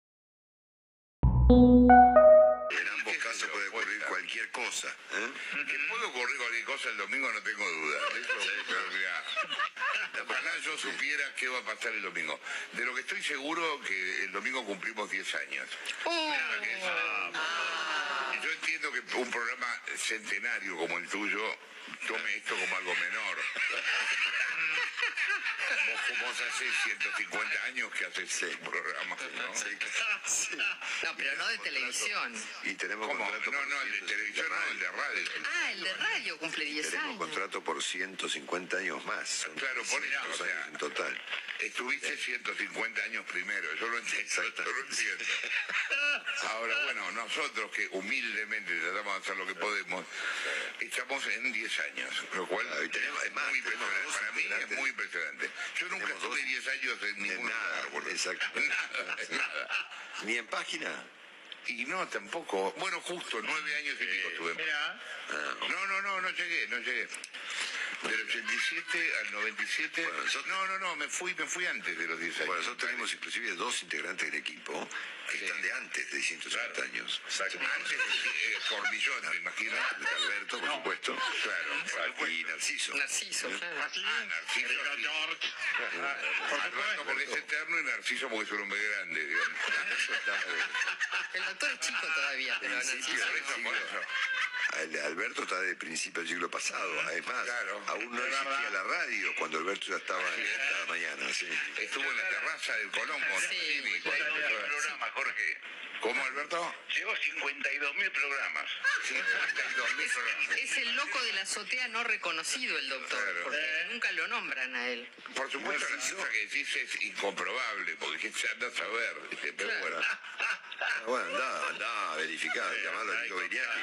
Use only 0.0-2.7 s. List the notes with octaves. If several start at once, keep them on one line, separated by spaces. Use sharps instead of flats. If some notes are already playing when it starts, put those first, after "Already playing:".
B1
B3
F#5
D#5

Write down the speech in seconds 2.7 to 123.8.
En ambos casos puede ocurrir cualquier cosa. ¿eh? Que puede ocurrir cualquier cosa el domingo, no tengo duda. Ojalá yo supiera qué va a pasar el domingo. De lo que estoy seguro, que el domingo cumplimos 10 años. Oh. Yo entiendo que un programa centenario como el tuyo tome esto como algo menor. Vos, hace 150 años que haces ese programa, ¿no? Sí, No, pero no de televisión. Y tenemos contrato No, no, el de televisión no, el de radio. Ah, el de radio cumple 10 tenemos contrato por 150 años más. claro, por eso, o sea, en total. Estuviste 150 años primero, yo lo entiendo, yo lo entiendo. Ahora, bueno, nosotros que humildemente tratamos de hacer lo que podemos, estamos en 10 años, lo cual es, muy impresionante. Para mí es muy impresionante. Yo nunca estuve 10 años en ningún nada, lugar, Exacto. Nada, nada. Ni en página. Y no, tampoco. Bueno, justo, nueve años y pico estuve. Mira. No, no, no, no llegué, no llegué. Del 87 al 97. no, no, no, me fui, me fui antes de los 10 años. Bueno, nosotros tenemos inclusive dos integrantes del equipo que están de antes de 150 años. Exacto. Antes de eh, Cordillón, me imagino. Alberto, por supuesto. Claro. Y Narciso. Narciso, claro. Ah, Narciso. Sí. Alberto porque es eterno y Narciso porque es un hombre grande, digamos. El doctor es chico todavía, pero Sí, sí. Al- Alberto está de principio del siglo pasado, además, Claro. aún no Es existía verdad. la radio cuando Alberto ya estaba en cada mañana, sí. Estuvo en la terraza del Colombo. Sí, ¿no? bueno. programa, Jorge. ¿Cómo, Alberto? Llegó 52 mil programas. 52 mil programas. Es el loco de la azotea no reconocido el doctor, Claro. porque nunca lo nombran a él. Por supuesto, la cifra que decís es incomprobable, porque se anda a saber. Pero Claro. bueno. Bueno, andá, andá a verificar, llamalo a Nico que